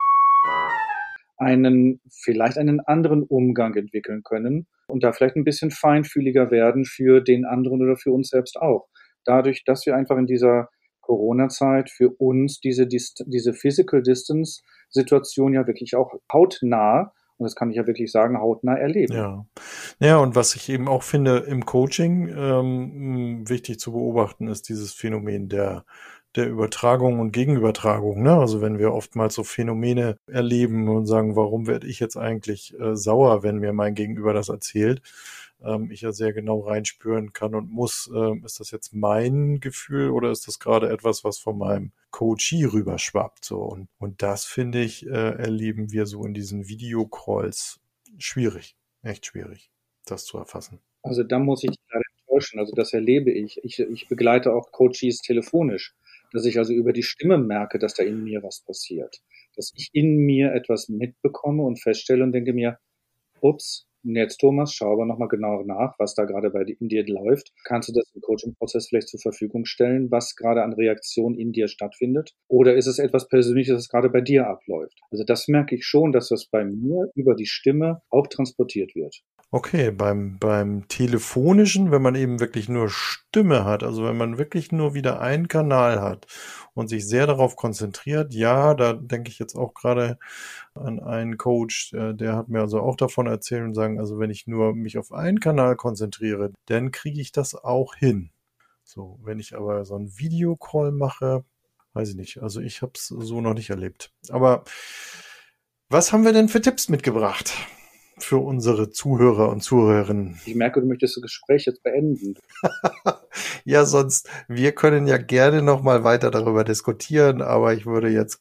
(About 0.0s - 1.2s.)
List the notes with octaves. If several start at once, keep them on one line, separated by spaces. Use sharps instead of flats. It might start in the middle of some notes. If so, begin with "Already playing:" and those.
Already playing: C#6
D#2 C#3 E3 G#3 C#4 B5
A#5
A5
G#5
G5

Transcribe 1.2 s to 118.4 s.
einen, vielleicht einen anderen Umgang entwickeln können und da vielleicht ein bisschen feinfühliger werden für den anderen oder für uns selbst auch. Dadurch, dass wir einfach in dieser Corona-Zeit für uns diese, diese Physical Distance-Situation ja wirklich auch hautnah und das kann ich ja wirklich sagen, hautnah erleben. Ja. Ja, und was ich eben auch finde im Coaching ähm, wichtig zu beobachten, ist dieses Phänomen der der Übertragung und Gegenübertragung. Ne? Also wenn wir oftmals so Phänomene erleben und sagen, warum werde ich jetzt eigentlich äh, sauer, wenn mir mein Gegenüber das erzählt, ähm, ich ja sehr genau reinspüren kann und muss, ähm, ist das jetzt mein Gefühl oder ist das gerade etwas, was von meinem Coachie rüberschwappt? So und, und das finde ich, äh, erleben wir so in diesen Videocalls schwierig, echt schwierig, das zu erfassen. Also da muss ich leider enttäuschen. Also das erlebe ich. Ich, ich begleite auch Coaches telefonisch, dass ich also über die Stimme merke, dass da in mir was passiert. Dass ich in mir etwas mitbekomme und feststelle und denke mir, ups, jetzt Thomas, schau aber nochmal genauer nach, was da gerade bei dir läuft. Kannst du das im Coaching-Prozess vielleicht zur Verfügung stellen, was gerade an Reaktion in dir stattfindet? Oder ist es etwas Persönliches, das gerade bei dir abläuft? Also das merke ich schon, dass das bei mir über die Stimme auch transportiert wird. Okay, beim, beim telefonischen, wenn man eben wirklich nur Stimme hat, also wenn man wirklich nur wieder einen Kanal hat und sich sehr darauf konzentriert, ja, da denke ich jetzt auch gerade an einen Coach, der, der hat mir also auch davon erzählt und sagen, also wenn ich nur mich auf einen Kanal konzentriere, dann kriege ich das auch hin. So, wenn ich aber so einen Videocall mache, weiß ich nicht, also ich habe es so noch nicht erlebt. Aber was haben wir denn für Tipps mitgebracht? für unsere Zuhörer und Zuhörerinnen. Ich merke, du möchtest das Gespräch jetzt beenden. ja, sonst, wir können ja gerne noch mal weiter darüber diskutieren, aber ich würde jetzt